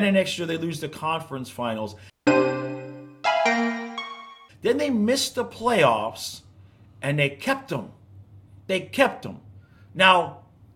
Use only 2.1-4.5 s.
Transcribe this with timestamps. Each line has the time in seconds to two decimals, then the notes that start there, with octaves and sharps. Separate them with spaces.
2.27 C3 D4 G4 C5 D#7
3.24 E5 F5 G#5 B5
3.45 A#3 G5 A#6 C7 D7
3.98 C#6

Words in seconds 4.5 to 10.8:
Then they miss the playoffs, and they kept them. They kept them. Now,